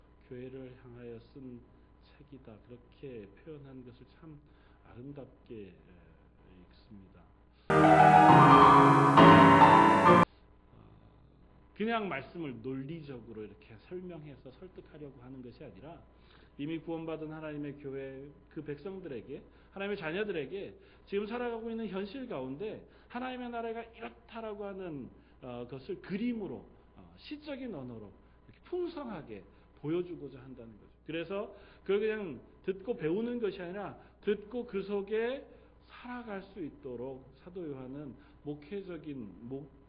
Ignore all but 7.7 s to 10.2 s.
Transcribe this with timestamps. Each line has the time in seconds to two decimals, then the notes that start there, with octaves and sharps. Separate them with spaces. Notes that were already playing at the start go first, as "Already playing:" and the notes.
Already playing: D#2 D#3 G3 A#3 D#5 F5
7.84 E5 F#5
7.99 F#5 G#5
8.14 G#5 A#5
8.28 D2 C#3 E3 A#5 C6
8.40 C6 D6
8.51 C6 D6
8.61 B5 C#6
9.17 G2 E3 A3 C#4 A#5 C6
9.61 A5 B5
10.06 A#2 F3 C6 D6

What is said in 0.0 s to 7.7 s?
교회를 향하여 쓴 책이다. 그렇게 표현한 것을 참 아름답게 읽습니다.